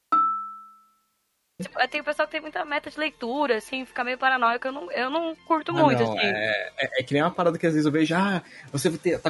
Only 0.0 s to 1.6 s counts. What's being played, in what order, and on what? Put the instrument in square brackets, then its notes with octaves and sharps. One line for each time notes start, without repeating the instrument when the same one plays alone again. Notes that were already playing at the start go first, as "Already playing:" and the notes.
[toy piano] E6